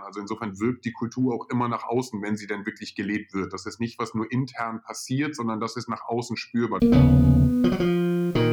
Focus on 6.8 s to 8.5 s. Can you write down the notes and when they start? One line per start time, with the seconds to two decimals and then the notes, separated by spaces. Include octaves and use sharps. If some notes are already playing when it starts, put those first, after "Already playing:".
6.82 A#3
6.92 F1 D#2 C#3 B3
7.64 F3
7.72 F#3
7.80 F3
8.35 A#2 D#3